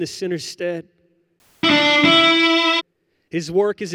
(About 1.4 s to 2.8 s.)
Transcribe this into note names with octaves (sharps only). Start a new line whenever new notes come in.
E4
D4
E4